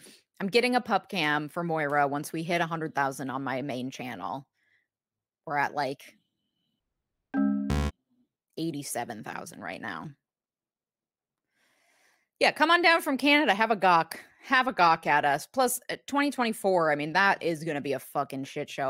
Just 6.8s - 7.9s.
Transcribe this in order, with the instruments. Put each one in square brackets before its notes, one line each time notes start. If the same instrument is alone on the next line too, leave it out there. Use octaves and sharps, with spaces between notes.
[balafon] G#3 C#4
[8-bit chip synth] D2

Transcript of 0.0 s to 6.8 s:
I'm getting a pup cam for Moira once we hit 100,000 on my main channel. We're at like